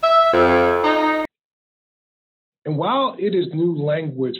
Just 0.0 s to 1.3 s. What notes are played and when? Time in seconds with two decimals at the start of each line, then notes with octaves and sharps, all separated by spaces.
0.02 E5
0.32 F2
0.83 D#4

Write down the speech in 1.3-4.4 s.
And while it is new language